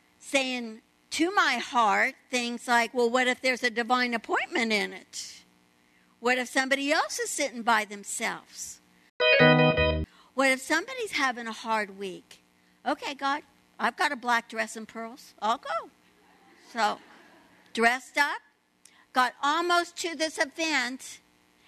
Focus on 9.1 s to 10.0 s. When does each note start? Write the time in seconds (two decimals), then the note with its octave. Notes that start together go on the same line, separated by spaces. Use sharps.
9.20 B4 D#5
9.33 C#5
9.39 D#3 B3 B4 D#5
9.59 B4 D#5
9.77 D#2 B4 D#5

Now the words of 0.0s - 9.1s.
saying to my heart things like, well, what if there's a divine appointment in it? What if somebody else is sitting by themselves?